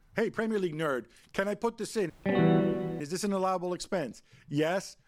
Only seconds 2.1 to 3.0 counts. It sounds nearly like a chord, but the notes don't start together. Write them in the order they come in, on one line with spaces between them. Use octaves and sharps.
G3 C#4 B3 F#4 E3